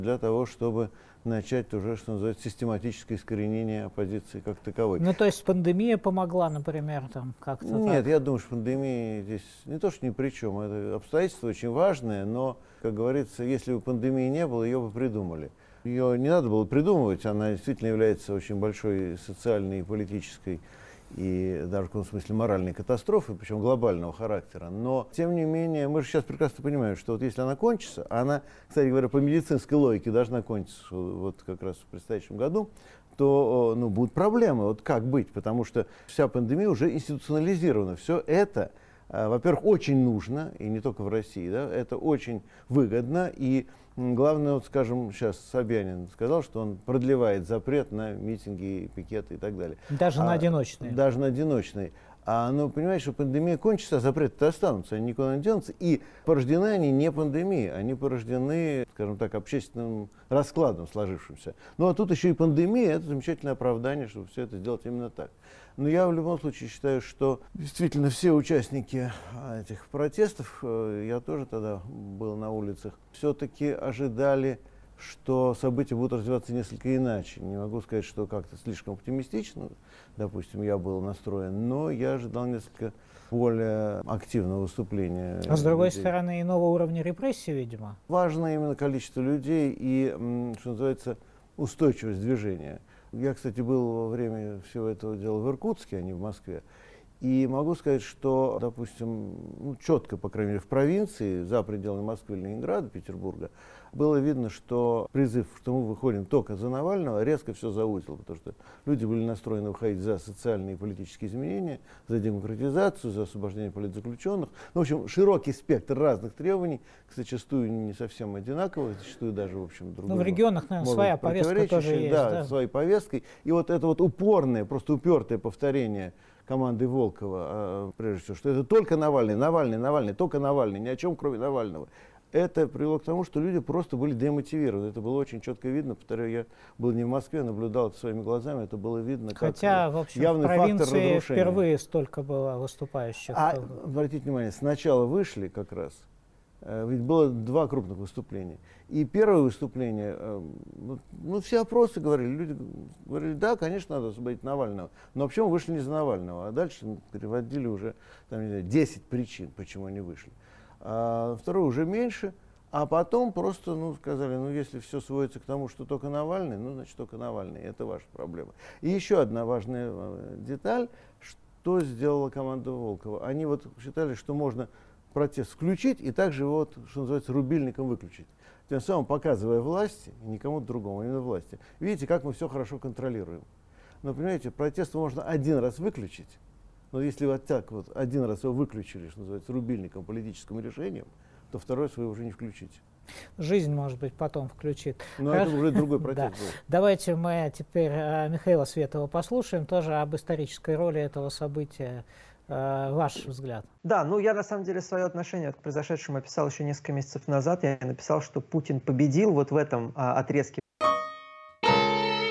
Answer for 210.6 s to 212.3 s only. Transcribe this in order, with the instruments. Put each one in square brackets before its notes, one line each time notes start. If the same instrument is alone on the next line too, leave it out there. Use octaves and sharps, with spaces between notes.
[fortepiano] D#5 C#6
[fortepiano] C#2 A#4 A#5 [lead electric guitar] A4